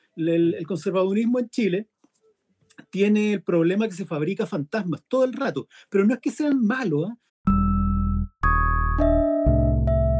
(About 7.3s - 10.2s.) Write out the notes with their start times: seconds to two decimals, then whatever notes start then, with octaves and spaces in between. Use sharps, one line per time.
7.47 E1 A#1 G3 E6
8.43 D#1 C#6 D#6 G#6
8.98 D4 D#5 E5
9.46 C2 A2
9.87 E5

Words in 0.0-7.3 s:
El conservadurismo en Chile tiene el problema que se fabrica fantasmas todo el rato, pero no es que sean malos, ¿eh?